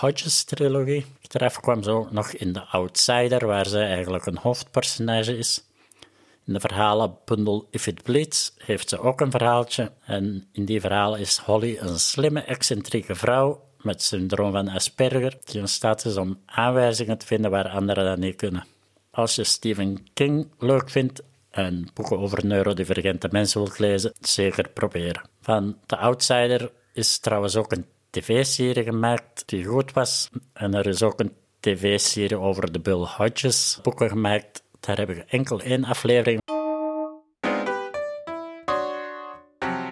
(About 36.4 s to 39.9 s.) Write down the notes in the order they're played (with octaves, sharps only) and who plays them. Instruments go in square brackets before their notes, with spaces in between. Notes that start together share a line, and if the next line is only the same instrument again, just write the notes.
[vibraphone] D#4 D#5 A5 C#6 D#6
[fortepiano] G#3 B3 C4 D4 D#4 F4
G4 B4
D5
E4
D4 F#4 C#5 C6 C#6 D#6
C3 F3 F#3 G4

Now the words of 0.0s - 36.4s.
Hodges trilogie. Achteraf kwam ze ook nog in The Outsider, waar zij eigenlijk een hoofdpersonage is. In de verhalenbundel If It Bleeds heeft ze ook een verhaaltje. En in die verhaal is Holly een slimme, excentrieke vrouw met syndroom van Asperger, die in staat is om aanwijzingen te vinden waar anderen dat niet kunnen. Als je Stephen King leuk vindt en boeken over neurodivergente mensen wilt lezen, zeker proberen. Van The Outsider is trouwens ook een tv-serie gemaakt die goed was. En er is ook een tv-serie over de Bill Hodges boeken gemaakt. Daar heb ik enkel één aflevering